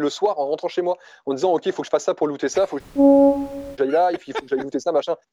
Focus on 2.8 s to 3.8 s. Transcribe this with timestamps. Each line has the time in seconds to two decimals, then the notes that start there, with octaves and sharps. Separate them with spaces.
2.98 C#4